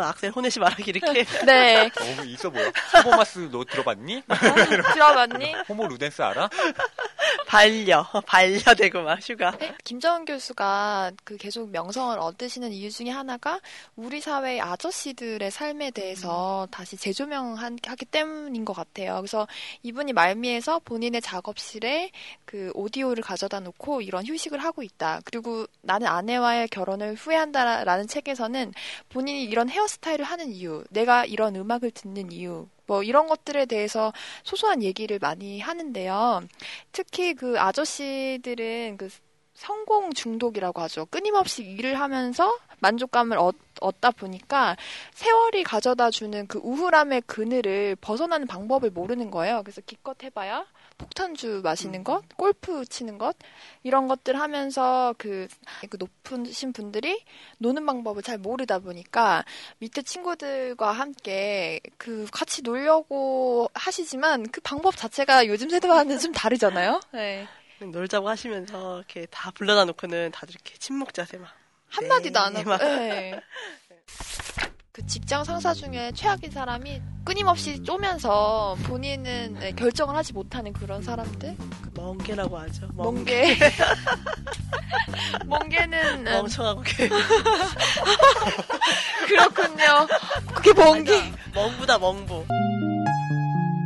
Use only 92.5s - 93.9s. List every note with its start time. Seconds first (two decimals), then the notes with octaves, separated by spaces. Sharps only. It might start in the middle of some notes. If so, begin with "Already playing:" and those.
Already playing: A#2 A#3 G4 F5
92.58 G#3
92.82 D#4
93.06 D3 G#5
93.31 D3
93.55 F3